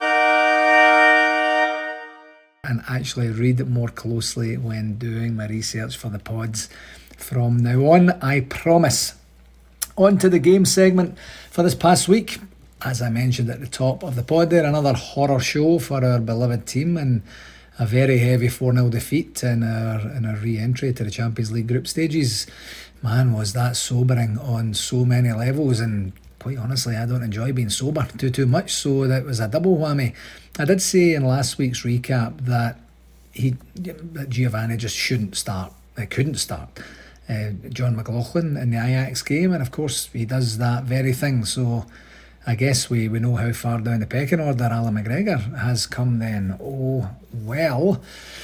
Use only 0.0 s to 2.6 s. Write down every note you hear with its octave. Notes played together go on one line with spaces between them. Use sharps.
D#4 A#4 F#5 A#5 D6 G6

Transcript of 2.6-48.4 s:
and actually read more closely when doing my research for the pods from now on. I promise. On to the game segment for this past week. As I mentioned at the top of the pod there, another horror show for our beloved team and a very heavy 4 0 defeat in our, in our re entry to the Champions League group stages. Man, was that sobering on so many levels. And quite honestly, I don't enjoy being sober too, too much. So that was a double whammy. I did say in last week's recap that he that Giovanni just shouldn't start. It couldn't start uh, Jon McLaughlin in the Ajax game, and of course he does that very thing. So I guess we, we know how far down the pecking order Allan McGregor has come then. Oh well.